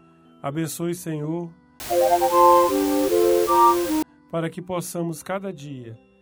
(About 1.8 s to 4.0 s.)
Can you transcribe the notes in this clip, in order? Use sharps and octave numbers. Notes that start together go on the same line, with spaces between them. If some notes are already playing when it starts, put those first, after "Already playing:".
F4 C5 D5 F5
D#5 G5
F5 A5
G5 A#5
F4 C5 A5 C6
D4 G4 C5
F4 A4 C5
F4 C5 A#5 D6
D#4